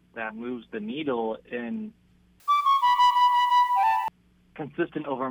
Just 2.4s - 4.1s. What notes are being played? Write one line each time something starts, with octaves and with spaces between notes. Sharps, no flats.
D6
C#6
B5
B5
B5
B5
B5
G5
A5